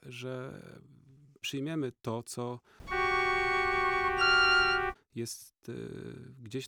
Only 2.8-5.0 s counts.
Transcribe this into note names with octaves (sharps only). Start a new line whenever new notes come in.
F#4 G4 C#6
F6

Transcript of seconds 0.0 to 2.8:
że przyjmiemy to, co